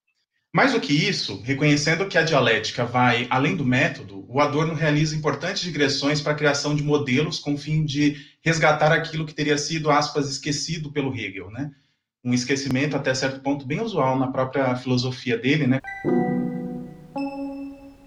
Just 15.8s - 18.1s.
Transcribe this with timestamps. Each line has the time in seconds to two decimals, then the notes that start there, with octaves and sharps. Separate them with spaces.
15.84 G5 B6
16.04 D3 D#3 F3 F#3 B3
17.16 C#4 E7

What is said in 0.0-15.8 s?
Mais do que isso, reconhecendo que a dialética vai além do método, o Adorno realiza importantes digressões para a criação de modelos com o fim de resgatar aquilo que teria sido, aspas, esquecido pelo Hegel, né? Um esquecimento até certo ponto bem usual na própria filosofia dele, né?